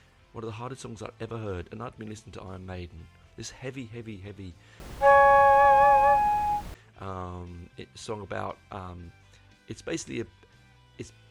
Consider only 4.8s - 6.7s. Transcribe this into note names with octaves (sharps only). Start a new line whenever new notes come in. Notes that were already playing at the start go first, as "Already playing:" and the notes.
C#5 G#5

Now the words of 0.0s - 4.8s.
one of the hardest songs I'd ever heard, and I'd been listening to Iron Maiden. This heavy, heavy, heavy